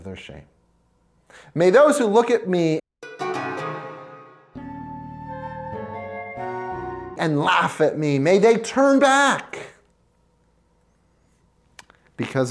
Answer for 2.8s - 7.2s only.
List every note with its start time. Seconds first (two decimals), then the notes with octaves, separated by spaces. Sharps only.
3.03 B4
3.19 G3 A3 F#4 F#5 G5
3.34 G#2 C3 C#4 D#4 G#5
3.57 B2 D#3 G#3 G#4 C5
4.55 D#1 B3 C#4 A5
5.26 C5
5.72 G2 G#3 A3 A4 C#5
5.93 F5
6.37 B2 F#4 F#5 A#5
6.71 B1 F#2 F4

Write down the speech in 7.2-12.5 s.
and laugh at me, may they turn back because